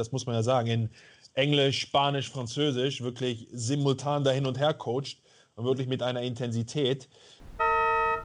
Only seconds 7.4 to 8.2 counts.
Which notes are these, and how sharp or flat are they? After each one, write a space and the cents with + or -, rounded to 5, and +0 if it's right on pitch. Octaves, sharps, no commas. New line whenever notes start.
A#4 -40 D#5 +40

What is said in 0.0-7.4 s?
Das muss man ja sagen, in Englisch, Spanisch, Französisch wirklich simultan da hin und her coacht und wirklich mit einer Intensität,